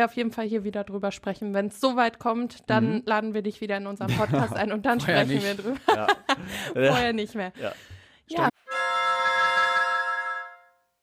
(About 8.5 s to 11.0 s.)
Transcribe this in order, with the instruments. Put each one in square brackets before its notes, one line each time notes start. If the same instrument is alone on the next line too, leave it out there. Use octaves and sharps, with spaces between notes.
[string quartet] C5 F5 A#5 [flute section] E6 G#6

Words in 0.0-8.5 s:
wir auf jeden Fall hier wieder drüber sprechen. Wenn es so weit kommt, dann mhm. laden wir dich wieder in unseren Podcast ein und dann sprechen wir drüber. Ja. Vorher nicht mehr. Ja. Ja.